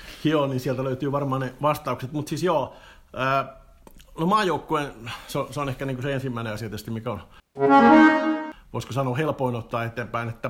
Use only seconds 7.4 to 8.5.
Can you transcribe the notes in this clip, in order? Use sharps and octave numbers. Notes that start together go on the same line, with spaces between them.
C#3
C#4
A#3
D#4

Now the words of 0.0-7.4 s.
hio niin sieltä löytyy varmaan ne vastaukset. Mutta siis joo, no maajoukkueen, se on, se on ehkä niin kuin se ensimmäinen asia tietysti, mikä on,